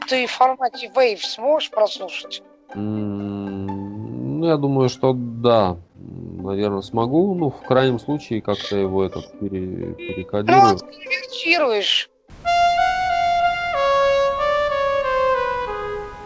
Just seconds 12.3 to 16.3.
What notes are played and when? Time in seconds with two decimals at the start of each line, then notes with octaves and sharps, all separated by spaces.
12.46 F5
12.78 F#5
13.10 F5
13.42 F5
13.74 C#5
14.39 D5
14.70 C#5
15.03 C5
15.35 B4
15.67 G#4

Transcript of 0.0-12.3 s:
Ты в формате Wave сможешь прослушать? Ну, я думаю, что да, наверное, смогу. Ну, в крайнем случае, как-то его этот пере- Ну, перекодирую. конвертируешь,